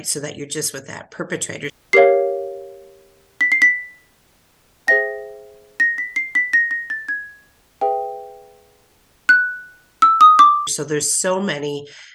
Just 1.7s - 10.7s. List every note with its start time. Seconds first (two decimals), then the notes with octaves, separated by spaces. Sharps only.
1.93 G4 A#4 C#5 F5 C7
3.41 B6
3.52 C7
3.62 B6
4.87 G#4 C5 E5 G5 A#6
5.80 A#6
5.98 B6
6.16 C7
6.35 B6
6.53 A#6
6.71 A#6
6.90 A6
7.08 G#6
7.81 G#4 B4 E5 G5
9.29 F#6
10.02 E6
10.21 D#6
10.39 D6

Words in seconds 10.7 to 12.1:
So there's so many